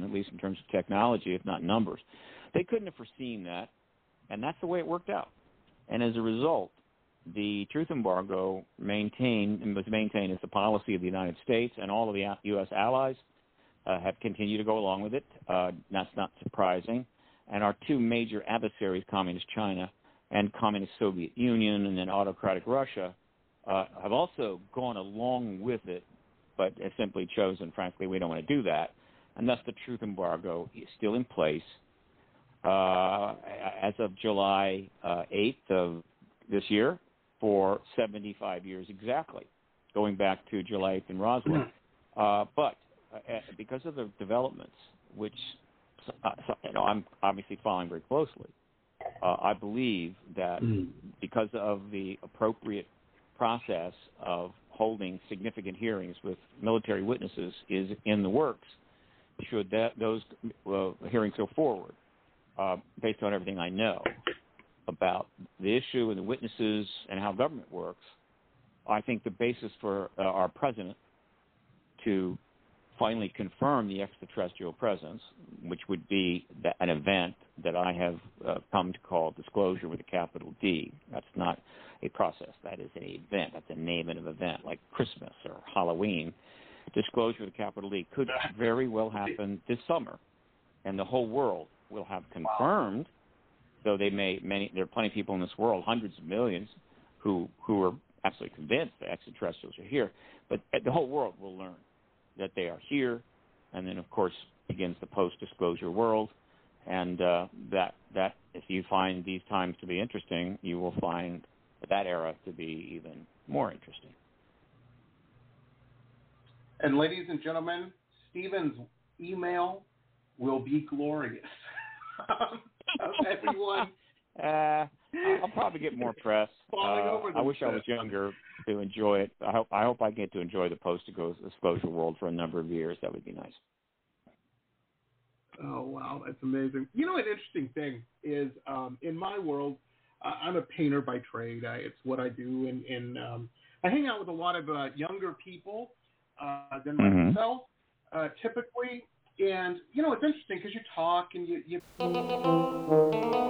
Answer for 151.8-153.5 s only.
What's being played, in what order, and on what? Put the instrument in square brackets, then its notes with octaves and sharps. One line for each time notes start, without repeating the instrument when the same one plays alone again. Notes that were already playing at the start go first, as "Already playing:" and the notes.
[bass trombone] F3 [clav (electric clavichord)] B3
[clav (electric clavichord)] B3
B3
[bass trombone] E3 [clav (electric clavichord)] C4
[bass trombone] D#3
[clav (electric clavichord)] A3
A#3
B3